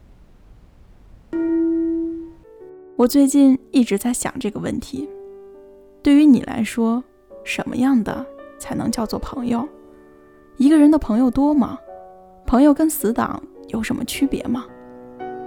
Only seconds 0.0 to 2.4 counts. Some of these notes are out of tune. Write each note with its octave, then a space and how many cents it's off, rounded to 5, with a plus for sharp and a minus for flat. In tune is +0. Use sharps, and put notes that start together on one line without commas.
E4 +0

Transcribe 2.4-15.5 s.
：“我最近一直在想这个问题，对于你来说，什么样的才能叫做朋友？一个人的朋友多吗？朋友跟死党有什么区别吗？”